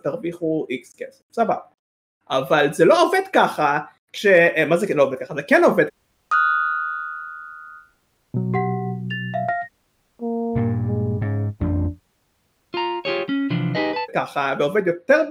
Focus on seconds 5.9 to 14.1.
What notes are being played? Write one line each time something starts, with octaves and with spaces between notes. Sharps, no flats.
D#6 F6 F#6
B2 F#3
G4 F#5 B6
A6 F7
E5 F5
F5 A#6
A#3
G2 A#2
G#3
G#2 C#3
A1 F2 F3 D4
F4 A#5
F4 G4 G#4 C#5
C#4
C3 E3 F3 D4
D#4 G4 G#4 B4 D#5
B4 A5